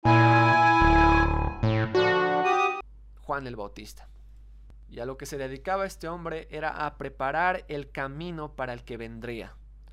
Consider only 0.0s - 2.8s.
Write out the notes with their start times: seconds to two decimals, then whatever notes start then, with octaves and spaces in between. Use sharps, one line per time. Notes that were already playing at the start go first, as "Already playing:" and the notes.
0.05 A#2 E4 G#5
0.81 D1
1.63 A2
1.95 D3 F3 D4 F#4
2.44 G4 D#6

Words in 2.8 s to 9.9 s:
Juan el Bautista. Y a lo que se dedicaba este hombre era a preparar el camino para el que vendría.